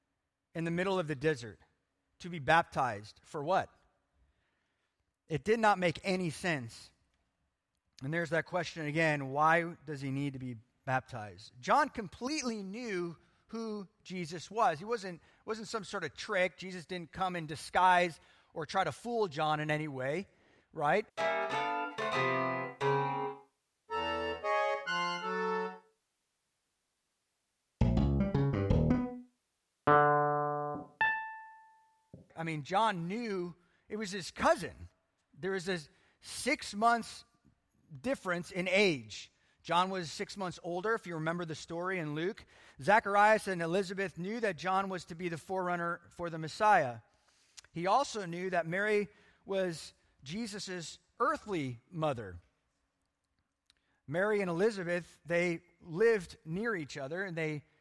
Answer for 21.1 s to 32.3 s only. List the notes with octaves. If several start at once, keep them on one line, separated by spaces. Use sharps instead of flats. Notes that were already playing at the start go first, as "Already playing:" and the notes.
G3 A#3 C#4 E5
B3 D4 A4 F5
A3 C5 F#5
C3 F3 B3 C4
C#3 A#3 C4
E2 A4 A#5
G#4 C#5 D#5
F3 C6 F6 F#6
F#3 A4
A#1
C#2
G3
C#3
G2
D#1
B3
D3
A5